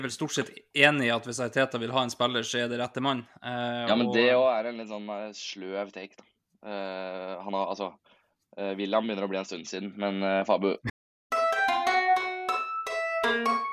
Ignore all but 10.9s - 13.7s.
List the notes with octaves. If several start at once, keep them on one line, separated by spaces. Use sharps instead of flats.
E5
G5
F4
F#4
F#4
E6
E5
A#3
C#6